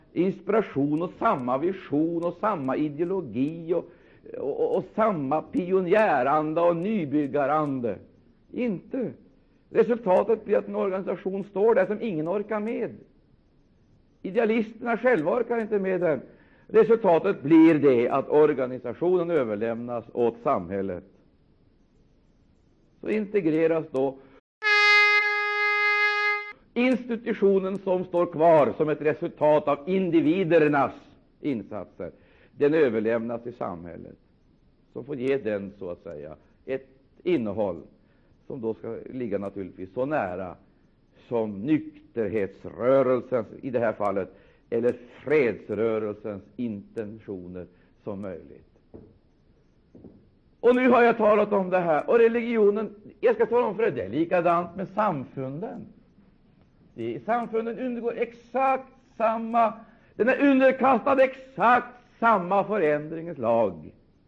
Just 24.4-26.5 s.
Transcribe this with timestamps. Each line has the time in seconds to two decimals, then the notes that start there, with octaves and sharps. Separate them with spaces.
24.64 G#4
25.21 G#4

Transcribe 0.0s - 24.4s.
inspiration och samma vision och samma ideologi och, och, och samma pionjäranda och nybyggarande. Inte. Resultatet blir att en organisation står där som ingen orkar med. Idealisterna själva orkar inte med den. Resultatet blir det att organisationen överlämnas åt samhället. Så integreras då